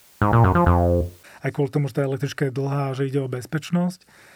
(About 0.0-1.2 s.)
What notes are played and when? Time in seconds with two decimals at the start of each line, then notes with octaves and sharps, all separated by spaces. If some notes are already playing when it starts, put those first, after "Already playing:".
0.22 G#2
0.33 A#2
0.44 F#2
0.55 F3
0.66 F2